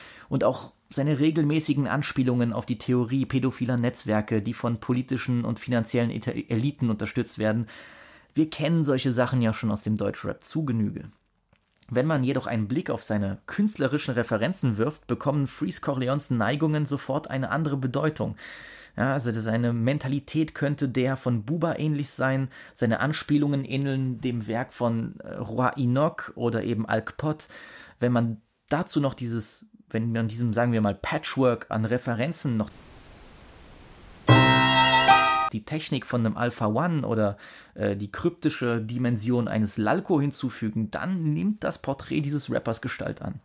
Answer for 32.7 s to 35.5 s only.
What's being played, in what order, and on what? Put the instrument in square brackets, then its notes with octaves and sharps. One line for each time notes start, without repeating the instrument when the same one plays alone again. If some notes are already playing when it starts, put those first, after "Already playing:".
[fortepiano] C2 [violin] E5 A#5
[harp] G5 D#6